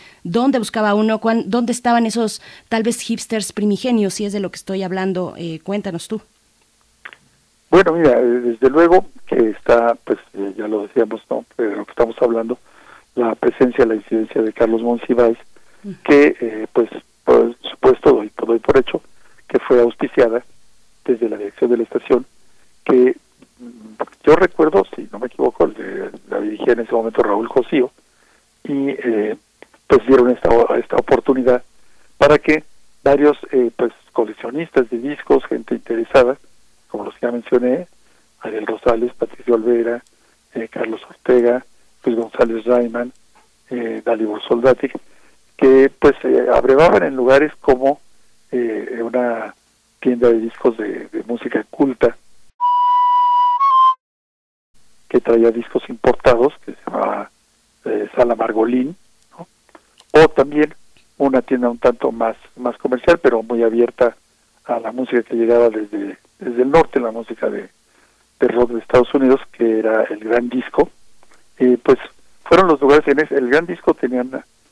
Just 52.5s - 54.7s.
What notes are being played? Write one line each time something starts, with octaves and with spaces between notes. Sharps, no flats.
B5
C#6
C6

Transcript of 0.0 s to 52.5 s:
dónde buscaba uno, dónde estaban esos tal vez hipsters primigenios, si es de lo que estoy hablando, eh, cuéntanos tú. Bueno, mira, eh, desde luego que está, pues ya lo decíamos, ¿no? De lo que estamos hablando, la presencia, la incidencia de Carlos Monsiváis, que pues por supuesto doy, doy por hecho que fue auspiciada desde la dirección de la estación, que mm, yo recuerdo, si no me equivoco, la dirigía en ese momento Raúl Josío, y eh, pues dieron esta, esta oportunidad para que varios eh, pues coleccionistas de discos, gente interesada, como los que ya mencioné, Ariel Rosales, Patricio Olvera, eh, Carlos Ortega, Luis González Rayman, eh, Dalibor Soldati, que pues eh, abrevaban en lugares como eh, una tienda de discos de, música culta